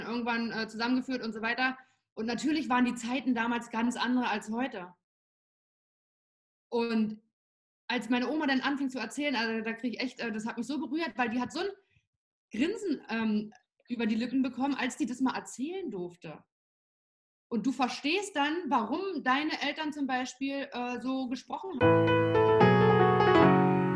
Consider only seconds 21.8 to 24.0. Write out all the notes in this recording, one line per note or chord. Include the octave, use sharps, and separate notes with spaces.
A2 E3 B4
B4
A4
A4
B2 F#3 G#4
A4
G#4
F#4
G#4
F#4
E4
C#3 F#3 F#4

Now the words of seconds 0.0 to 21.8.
dann irgendwann äh, zusammengeführt und so weiter. Und natürlich waren die Zeiten damals ganz andere als heute. Und als meine Oma dann anfing zu erzählen, also da kriege ich echt, äh, das hat mich so berührt, weil die hat so ein Grinsen ähm, über die Lippen bekommen, als die das mal erzählen durfte. Und du verstehst dann, warum deine Eltern zum Beispiel äh, so gesprochen